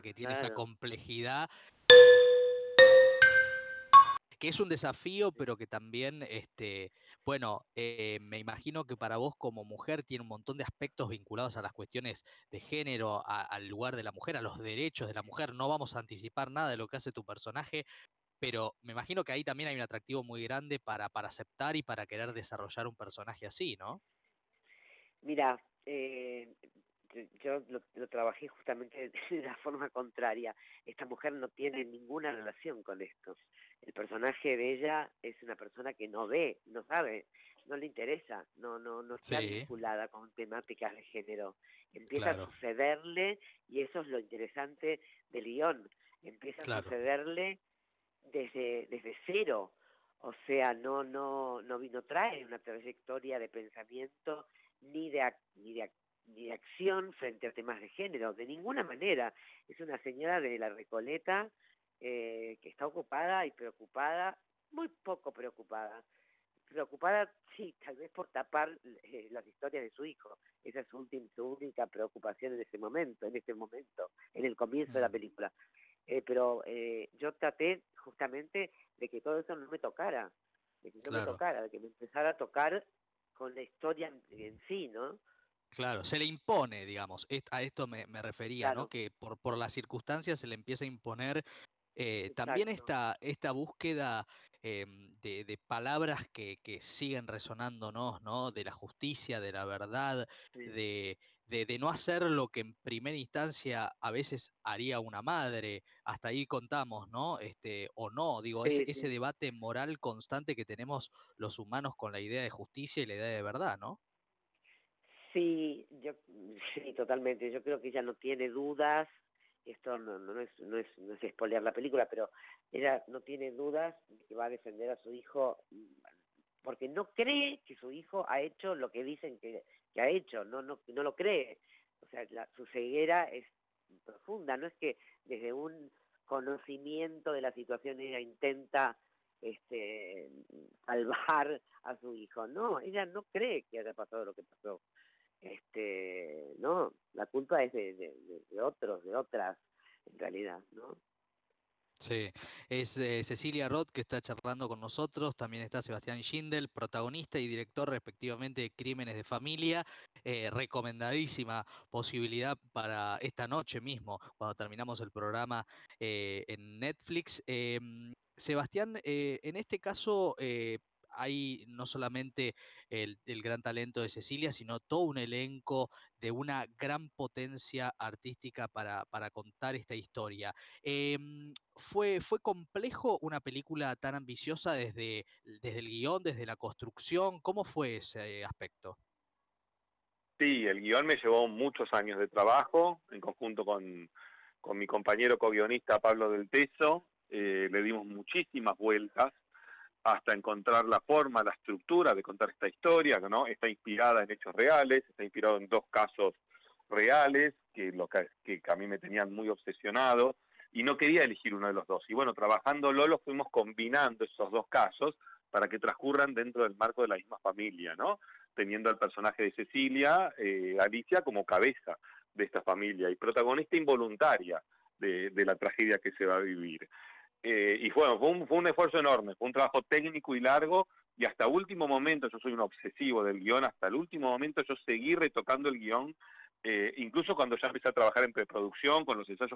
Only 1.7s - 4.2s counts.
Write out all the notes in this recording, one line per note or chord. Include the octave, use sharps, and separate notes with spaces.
B4
C5
G6
C#6